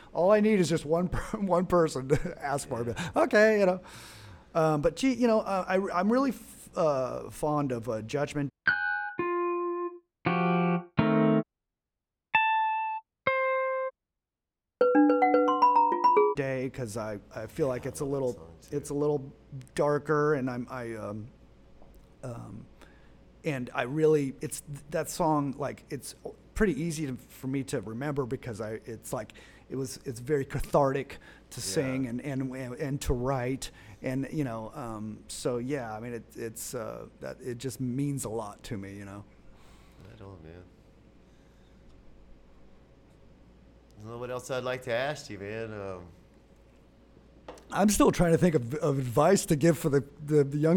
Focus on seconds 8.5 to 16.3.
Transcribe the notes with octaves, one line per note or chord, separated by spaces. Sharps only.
G#5 F#6 G6
F4
F3 F#4 G4
D#3 A3 C4 A#4
A5
C5
B4
D4
B4
F#5
B4
C6
B5
A#5
F4
B5
G#4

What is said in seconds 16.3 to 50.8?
Day because I, I feel like Yeah, I it's a little it's a little darker, and I'm I um, um, and I really it's that song like it's pretty easy to, for me to remember because I it's like it was it's very cathartic to sing and, and and to write and you know um, so yeah I mean it, it's uh, that it just means a lot to me you know Right on, man. Well, what else I'd like to ask you, man? Um, I'm still trying to think of, of advice to give for the, the, the young